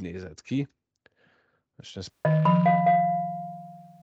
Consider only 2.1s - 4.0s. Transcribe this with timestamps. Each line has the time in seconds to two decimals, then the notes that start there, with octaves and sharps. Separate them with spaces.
2.25 D#3 D#5
2.45 F3 B5
2.66 F5
2.86 F5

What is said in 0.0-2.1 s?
nézett ki, most ezt